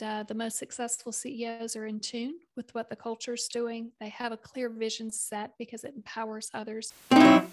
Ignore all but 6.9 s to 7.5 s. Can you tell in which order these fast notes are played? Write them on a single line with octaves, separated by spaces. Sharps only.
C4 D#4 E4 F#3